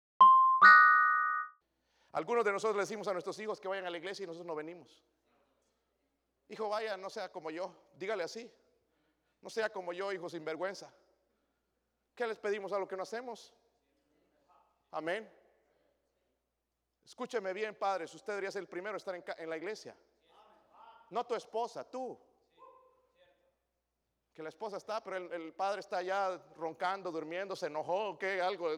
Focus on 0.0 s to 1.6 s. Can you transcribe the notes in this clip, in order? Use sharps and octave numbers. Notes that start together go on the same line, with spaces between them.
C6
D6 D#6 F#6 A#6